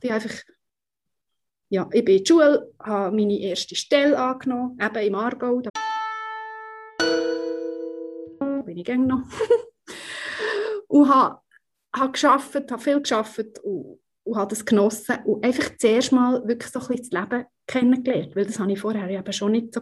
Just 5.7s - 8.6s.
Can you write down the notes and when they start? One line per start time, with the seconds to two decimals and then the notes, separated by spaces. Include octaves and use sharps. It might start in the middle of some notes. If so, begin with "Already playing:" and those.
5.75 A4
7.00 E4 A#4 B4 F#6
8.41 C#4